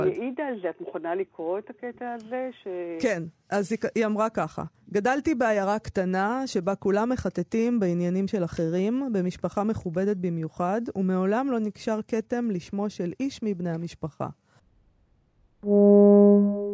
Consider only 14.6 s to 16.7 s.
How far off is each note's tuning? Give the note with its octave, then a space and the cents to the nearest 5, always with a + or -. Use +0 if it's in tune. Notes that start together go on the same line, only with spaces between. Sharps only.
G#3 -35